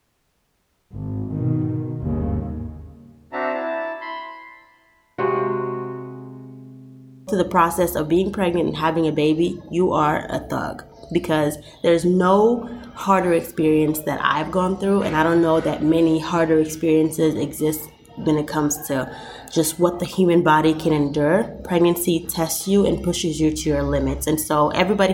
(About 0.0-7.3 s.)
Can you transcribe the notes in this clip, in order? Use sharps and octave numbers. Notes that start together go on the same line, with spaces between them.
G#1
B2 D#3
G1 D#2 G#2 C#3
C4 D4 F#4 E5 A5 A#5
E4 A5
B5 C6
C3 G#3 F#4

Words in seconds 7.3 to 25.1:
through the process of being pregnant and having a baby, you are a thug because there's no harder experience that I've gone through, and I don't know that many harder experiences exist when it comes to just what the human body can endure. Pregnancy tests you and pushes you to your limits. And so, everybody